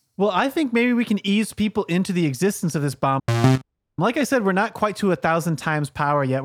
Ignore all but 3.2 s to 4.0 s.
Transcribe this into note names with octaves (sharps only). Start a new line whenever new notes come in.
A#2
C3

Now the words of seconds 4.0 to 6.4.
Like I said, we're not quite to a thousand times power yet.